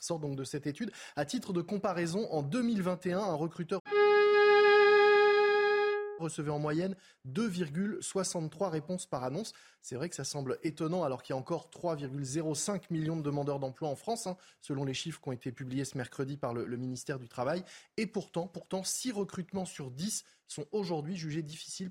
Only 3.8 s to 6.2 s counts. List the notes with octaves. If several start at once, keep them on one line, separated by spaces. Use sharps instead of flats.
G#4 G#5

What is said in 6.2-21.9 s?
recevait en moyenne 2,63 réponses par annonce. C'est vrai que ça semble étonnant alors qu'il y a encore 3,05 millions de demandeurs d'emploi en France, hein, selon les chiffres qui ont été publiés ce mercredi par le, le ministère du Travail. Et pourtant, pourtant, 6 recrutements sur 10 sont aujourd'hui jugés difficiles